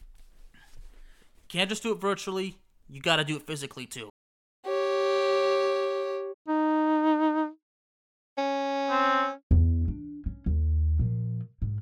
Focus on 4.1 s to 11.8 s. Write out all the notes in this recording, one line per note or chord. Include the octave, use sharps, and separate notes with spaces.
G4 C#5
D#4
C#4
C4
E2
D4
C#4
D#2
A#2 F3
G#2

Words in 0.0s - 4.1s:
You can't just do it virtually. You got to do it physically too.